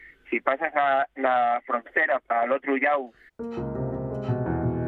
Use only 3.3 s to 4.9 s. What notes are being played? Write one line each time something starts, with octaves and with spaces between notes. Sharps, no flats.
A#3
C#2
C3
C3
G#3
B2
E2
B2